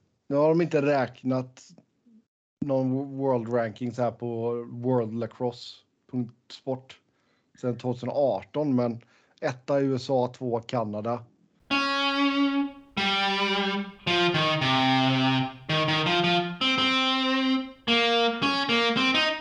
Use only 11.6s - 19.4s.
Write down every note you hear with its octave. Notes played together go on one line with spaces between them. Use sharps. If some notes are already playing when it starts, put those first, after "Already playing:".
C#4
G3
F3
D#3
C3
D#3
D#3
F3
F3
C4
C4
A#3
C#4
A#3
C4
D#4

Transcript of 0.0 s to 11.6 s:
nu har de inte räknat någon World Ranking så här på World Lacrosse.sport sen 2018, men etta USA, två Kanada,